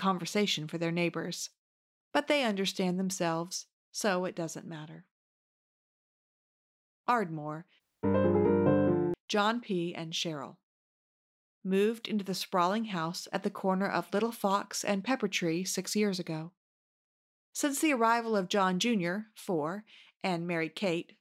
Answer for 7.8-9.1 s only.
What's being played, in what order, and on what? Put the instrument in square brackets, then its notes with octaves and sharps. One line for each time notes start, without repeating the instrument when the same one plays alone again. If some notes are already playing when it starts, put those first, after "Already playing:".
[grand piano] G2 A#4
C5
F3 G#4
G#4
G2 A#4
D3 C5
F3